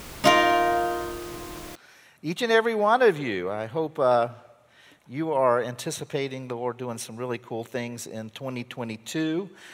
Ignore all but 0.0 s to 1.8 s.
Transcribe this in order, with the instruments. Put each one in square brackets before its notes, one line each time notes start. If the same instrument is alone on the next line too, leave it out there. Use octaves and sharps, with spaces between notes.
[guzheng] D#4 F4 A#4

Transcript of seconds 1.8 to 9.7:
Each and every one of you. I hope uh, you are anticipating the Lord doing some really cool things in 2022,